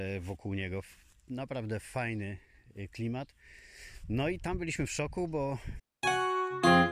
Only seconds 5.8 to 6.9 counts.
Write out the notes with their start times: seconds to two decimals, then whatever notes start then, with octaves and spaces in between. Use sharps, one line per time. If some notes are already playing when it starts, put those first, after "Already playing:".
6.03 F#4 F#5 G#5
6.64 F2 C4 F4 G#4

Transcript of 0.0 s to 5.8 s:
wokół niego. Naprawdę fajny klimat. No i tam byliśmy w szoku, bo